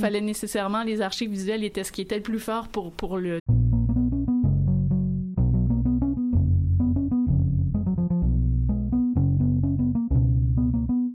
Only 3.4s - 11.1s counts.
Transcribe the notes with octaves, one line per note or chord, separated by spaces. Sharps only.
A#1 A#2 B3
A#3
A#3
B3
C#4
B3
F#1 F#2 C#3 G#3
F#3
F#3
B1 B2 F#3
F#3
A#3
B3
C#4
B3
F#1 F2 C#3 A#3
B3
C#4
B3
F#1 F2 C#3
G#3
F#3
F3
F3
B1 B2
G#3
B3
F#1 F#2 C#3 C#4
B3
C#4
B3
A#3
C#2 B2 C#4
B3
A#3
B3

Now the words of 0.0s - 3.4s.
fallait nécessairement les archives visuelles étaient ce qui était le plus fort pour pour le